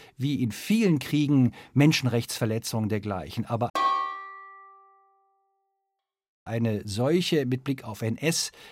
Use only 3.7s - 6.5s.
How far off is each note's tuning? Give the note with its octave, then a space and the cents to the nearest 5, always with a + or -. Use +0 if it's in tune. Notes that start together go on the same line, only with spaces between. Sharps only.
G4 -5 C#6 -20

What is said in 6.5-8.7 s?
eine solche mit Blick auf NS